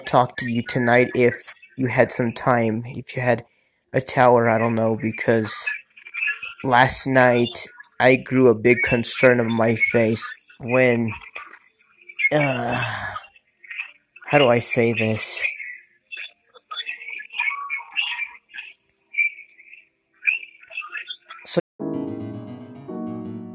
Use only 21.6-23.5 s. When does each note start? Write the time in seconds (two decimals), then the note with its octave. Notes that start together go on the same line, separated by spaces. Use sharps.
21.79 D#3 G#3 C#4 E4
21.94 B2
22.07 A2
22.20 A2
22.34 A#2
22.47 B2
22.60 C3
22.75 C#3
22.88 F#3 A#3 D#4 F#4
23.07 A#2
23.25 A2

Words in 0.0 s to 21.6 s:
talk to you tonight if you had some time, if you had a tower, I don't know, because last night I grew a big concern of my face when, uh, how do I say this? So